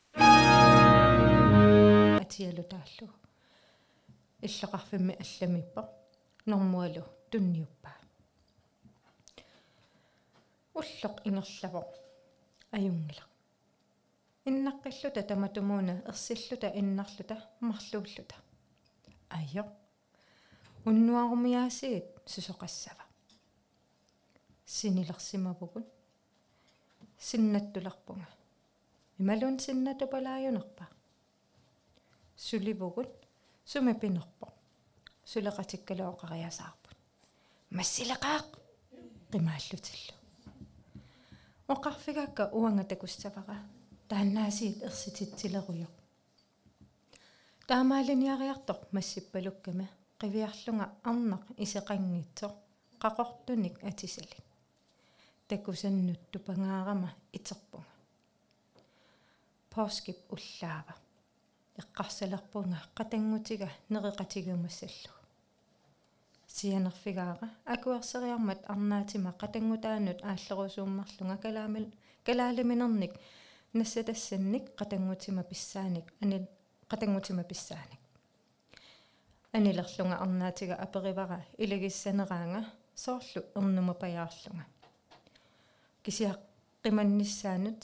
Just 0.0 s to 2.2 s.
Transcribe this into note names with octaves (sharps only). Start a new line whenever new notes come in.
C2 A#2 A#3 D#4 G#5
G#2 G#3 D#4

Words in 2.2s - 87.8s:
атиалу тааллугу иллоқарфимми алламиппа нормуалу тунниуппаа уллоқ ингерлаво аюнгила иннаққиллута таматумууна ерсиллута иннарлута марлууллута. Айо. Уннуарумиаасиит сусоқассава. Синилерсимавгун синнаттуларпунга ималун синнатупалааюнерпа суливгун сумапинерпо сулеқатиккалуоқариасаарпут массилеқаақ қимааллутиллу. Оқарфигакка уанга такуссавара. Тааннаасиит ерсититсилеруйо таамаалиниариартор массиппалуккама qivиарлунга арнақ исеқангитсо қақортуник атисали такусаннут тупангаарама итерпунга поскип уллаава. Эққарсалерпунга қатангутига нереқатигумассаллу сианерфигаара акуерсериармат арнаатима қатангутаанут ааллерусууммарлунга калаамил калаалиминерник нассатассанник қатангутима писсааник ани қатангутима писсааник. Анилерлунга арнаатига аперивара илагиссанераанга соорлу ернума паяарлунга кисиа қиманниссаанут